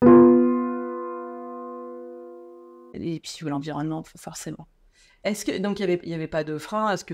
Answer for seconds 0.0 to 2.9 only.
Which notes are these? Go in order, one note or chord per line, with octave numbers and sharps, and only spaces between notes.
B3 F4